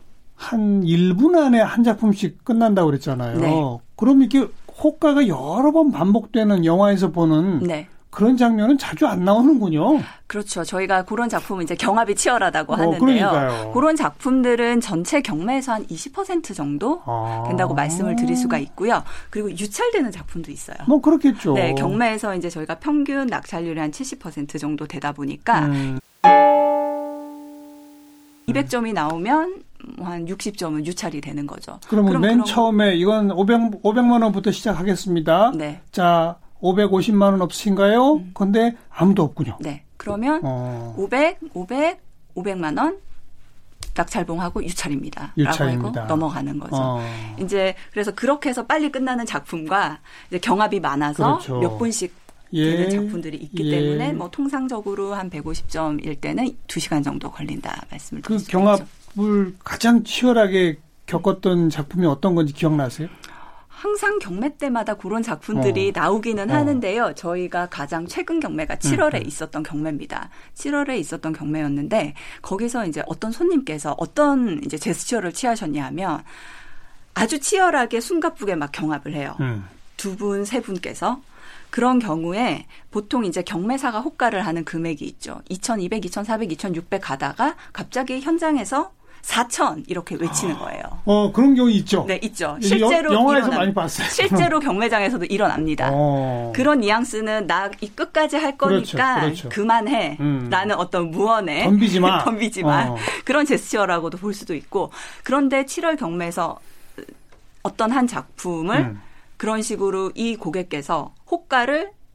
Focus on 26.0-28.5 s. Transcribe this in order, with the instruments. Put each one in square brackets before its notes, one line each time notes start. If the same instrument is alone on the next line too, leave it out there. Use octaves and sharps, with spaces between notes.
[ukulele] D4 A4 D5 G#5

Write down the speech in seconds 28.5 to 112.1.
200점이 나오면 한 60점은 유찰이 되는 거죠. 그러면 맨 처음에 이건 500 500만 원부터 시작하겠습니다. 네. 자, 550만 원 없으신가요? 음. 근데 아무도 없군요. 네. 그러면 어. 500, 500, 500만 원 낙찰봉하고 유찰입니다. 유찰입니다. 라고 하고 넘어가는 거죠. 어. 이제 그래서 그렇게 해서 빨리 끝나는 작품과 이제 경합이 많아서 그렇죠. 몇 분씩 예. 되는 작품들이 있기 예. 때문에 뭐 통상적으로 한 150점일 때는 2시간 정도 걸린다 말씀을 드리죠. 그 경합을 가장 치열하게 겪었던 작품이 어떤 건지 기억나세요? 항상 경매 때마다 그런 작품들이 어. 나오기는 어. 하는데요. 저희가 가장 최근 경매가 7월에 음, 음. 있었던 경매입니다. 7월에 있었던 경매였는데 거기서 이제 어떤 손님께서 어떤 이제 제스처를 취하셨냐 하면 아주 치열하게 숨가쁘게 막 경합을 해요. 음. 두 분, 세 분께서. 그런 경우에 보통 이제 경매사가 호가를 하는 금액이 있죠. 2,200, 2,400, 2,600 가다가 갑자기 현장에서 4천 이렇게 외치는 아. 거예요. 어 그런 경우 있죠. 네 있죠. 실제로 여, 영화에서 일어납, 많이 봤어요. 실제로 경매장에서도 일어납니다. 어. 그런 뉘앙스는 나 이 끝까지 할 거니까 그렇죠, 그렇죠. 그만해. 음. 라는 어떤 무언의 덤비지 마. 덤비지 마. 어. 그런 제스처라고도 볼 수도 있고 그런데 7월 경매에서 어떤 한 작품을 음. 그런 식으로 이 고객께서 호가를